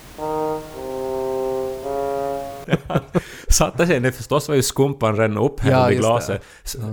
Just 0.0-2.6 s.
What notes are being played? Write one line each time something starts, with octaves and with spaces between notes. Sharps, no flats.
D#3
C3
C#3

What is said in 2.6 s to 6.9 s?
Satte sig ner, förstås var ju skumpan redan upphälld Ja, i glaset. S-